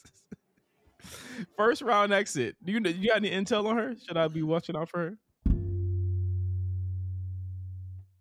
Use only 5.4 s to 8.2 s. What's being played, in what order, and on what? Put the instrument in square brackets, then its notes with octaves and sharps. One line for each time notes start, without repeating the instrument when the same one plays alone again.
[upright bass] F#2 F4